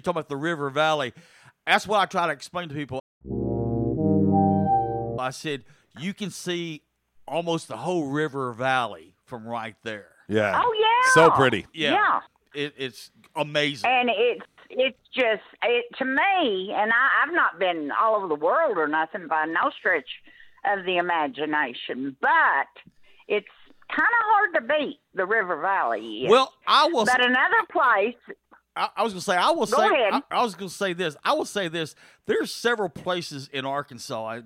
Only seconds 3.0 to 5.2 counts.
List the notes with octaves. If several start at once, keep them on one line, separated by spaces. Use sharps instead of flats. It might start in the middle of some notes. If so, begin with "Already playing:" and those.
C2 A#2
G2 D#3
G5
C2 A#2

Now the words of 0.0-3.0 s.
you talking about the River Valley. That's what I try to explain to people.